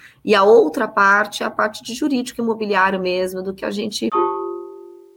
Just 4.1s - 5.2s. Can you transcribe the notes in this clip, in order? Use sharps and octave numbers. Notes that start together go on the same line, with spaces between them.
F4 G4 C5 A5 C#6 D#6